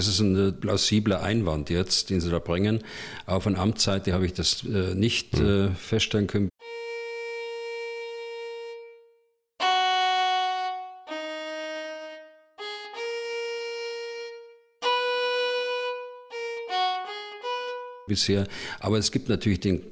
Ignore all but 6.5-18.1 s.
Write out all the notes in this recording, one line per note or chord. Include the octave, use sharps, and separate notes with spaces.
A#4
F#4
D#4
G#4
A#4
B4
A#4
F#4
G#4
B4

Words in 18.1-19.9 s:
bisher. Aber es gibt natürlich den